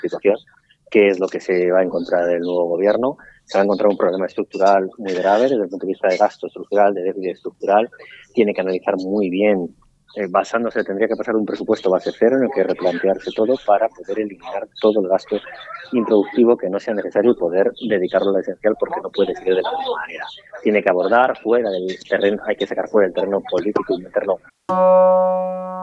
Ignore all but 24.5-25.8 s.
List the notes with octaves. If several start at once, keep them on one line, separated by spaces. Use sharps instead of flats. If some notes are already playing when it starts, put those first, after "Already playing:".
F#3